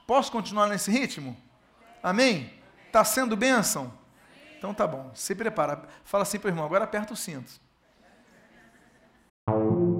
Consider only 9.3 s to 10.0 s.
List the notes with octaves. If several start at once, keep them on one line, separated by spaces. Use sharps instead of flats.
A2
F3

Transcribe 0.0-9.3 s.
Posso continuar nesse ritmo? Amém? Está sendo bênção? Então tá bom. Se prepara. Fala assim para o irmão, agora aperta o cinto.